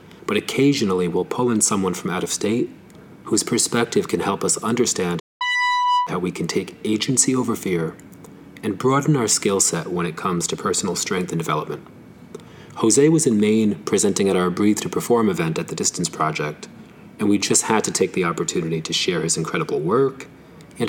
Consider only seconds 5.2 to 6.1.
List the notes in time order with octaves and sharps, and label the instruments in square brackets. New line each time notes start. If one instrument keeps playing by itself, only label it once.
[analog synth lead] B5